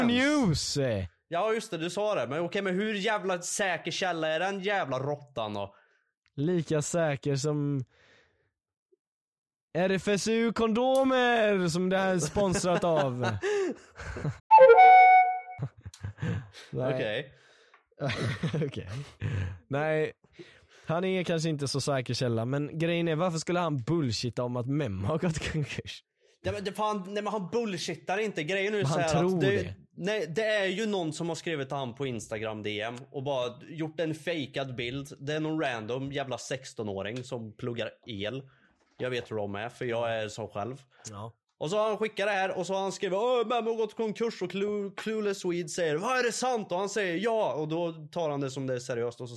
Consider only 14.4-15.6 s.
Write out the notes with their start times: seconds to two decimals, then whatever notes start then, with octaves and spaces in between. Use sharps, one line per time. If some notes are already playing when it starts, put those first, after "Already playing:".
14.51 A5
14.59 C5
14.68 A#4
14.76 F#5